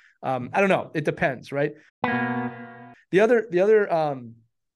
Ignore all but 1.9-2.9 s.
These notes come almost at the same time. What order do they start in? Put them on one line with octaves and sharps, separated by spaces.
B3 A#3 B2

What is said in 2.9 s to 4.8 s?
The other, the other, um,